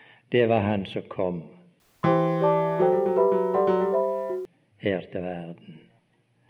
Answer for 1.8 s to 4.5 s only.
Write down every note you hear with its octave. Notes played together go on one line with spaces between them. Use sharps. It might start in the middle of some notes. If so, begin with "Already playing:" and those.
E3 G4 C5 G5 C6
G4 D5 A5 D6
F#3 F#4 A4 C5 G5
G3
F#3
G3 G4 B4 E5 B5
F#3
G3 A4 D5 F#5 C6
F#3
G3
C5 E5 B5
F#4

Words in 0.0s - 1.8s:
Det var han som kom